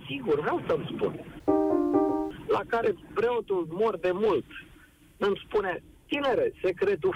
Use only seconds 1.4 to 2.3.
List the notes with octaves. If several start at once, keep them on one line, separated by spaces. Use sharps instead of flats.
D#4 G4
D4 F4
D#4 G4
D#4 G4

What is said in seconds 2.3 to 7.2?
La care preotul mor de mult îmi spune, tinere, secretul